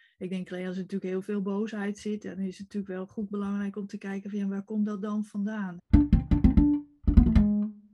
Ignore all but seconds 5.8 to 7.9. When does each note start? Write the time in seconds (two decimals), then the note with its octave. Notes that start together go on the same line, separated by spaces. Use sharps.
5.93 D4
6.13 C4
6.31 D4
6.44 C4
6.57 D4
7.08 D4
7.17 B3
7.26 A3
7.35 G#3